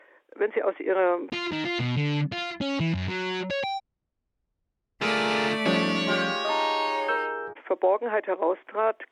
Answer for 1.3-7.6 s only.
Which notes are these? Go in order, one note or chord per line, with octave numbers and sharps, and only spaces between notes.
F4
D#3
F4
B2
D3
F4
C#4
E3
F#2
F#3
C#5
G5
D3 A3 F4 G#4 A#4 D5
G2 F3 G3 C#4 C#5
G#3 F4 G4
D#4 D#5 A5
A#4 E6 G6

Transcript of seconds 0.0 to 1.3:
wenn sie aus ihrer